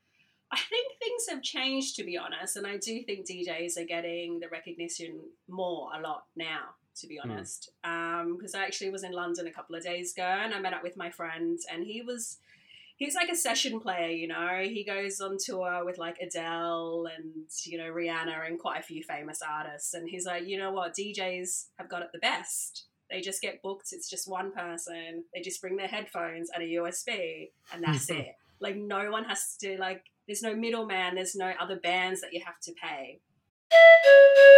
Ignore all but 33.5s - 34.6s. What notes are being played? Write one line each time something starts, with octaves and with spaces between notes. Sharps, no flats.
E5
C#5
C#5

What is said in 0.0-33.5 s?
I think things have changed, to be honest, and I do think DJs are getting the recognition more a lot now, to be Hmm. honest. Because I actually was in London a couple of days ago, and I met up with my friend, and he was he's like a session player, you know. He goes on tour with like Adele and you know Rihanna and quite a few famous artists, and he's like, you know what, DJs have got it the best. They just get booked. It's just one person. They just bring their headphones and a USB, and that's it. Like no one has to do, like. There's no middleman. There's no other bands that you have to pay.